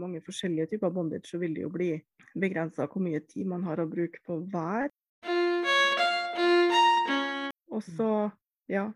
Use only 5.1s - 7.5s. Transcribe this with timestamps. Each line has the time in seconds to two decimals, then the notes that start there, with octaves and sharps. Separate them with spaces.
5.24 F4
5.65 C#5
5.99 F5
6.35 F4
6.72 A#5
7.08 C#4